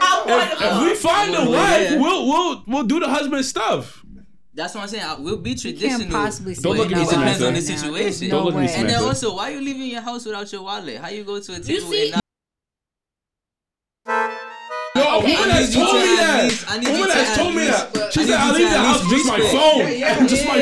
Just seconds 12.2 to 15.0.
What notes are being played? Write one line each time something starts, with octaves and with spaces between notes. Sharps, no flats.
A#3 A4 B4 C5 E5
A5
A#5
B4 D#5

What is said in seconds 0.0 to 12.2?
So. If, if we find a Well, wife, we'll we'll we'll do the husband stuff. That's what I'm saying. I- We'll be You traditional. can't possibly say Don't look at it me, depends Samantha. on the There's situation. Don't look at me, way. And then also, why are you leaving your house without your wallet? How you go to a table see- and not?